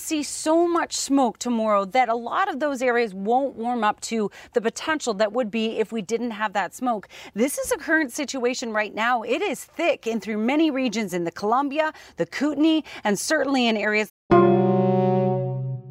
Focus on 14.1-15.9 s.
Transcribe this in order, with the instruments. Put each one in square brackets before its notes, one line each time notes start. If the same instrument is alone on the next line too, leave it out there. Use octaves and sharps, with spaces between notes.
[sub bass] C3 [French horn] F#3 [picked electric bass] G3 [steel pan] F4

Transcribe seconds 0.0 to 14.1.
see so much smoke tomorrow that a lot of those areas won't warm up to the potential that would be if we didn't have that smoke. This is a current situation right now. It is thick in through many regions in the Columbia, the Kootenay, and certainly in areas